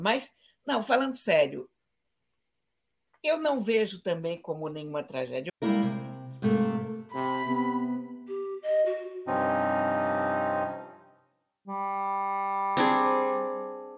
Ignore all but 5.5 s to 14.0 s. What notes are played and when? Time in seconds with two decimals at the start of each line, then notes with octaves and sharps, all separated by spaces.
5.62 G3 G#3 A#3 E4 A#4
5.83 C3
6.42 G#2 C3 A3 A#3 A4
7.14 C3 B5
7.46 C3 B3
8.28 G4
8.63 D#5
8.86 F#4
9.27 G2 C3 F3 C4 C#4 D#4
11.68 G3
12.77 C4 D4 G#4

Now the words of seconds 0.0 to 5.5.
Mas, não, falando sério, eu não vejo também como nenhuma tragédia.